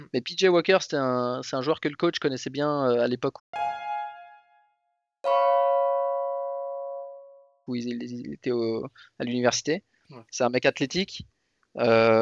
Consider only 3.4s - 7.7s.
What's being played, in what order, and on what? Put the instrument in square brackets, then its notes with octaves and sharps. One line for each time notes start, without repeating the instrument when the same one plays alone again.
[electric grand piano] F5 G#5
[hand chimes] C#5 F5 B5 C#6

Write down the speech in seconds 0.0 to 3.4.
Mais PJ Walker un, c'est un joueur que le coach connaissait bien euh, à l'époque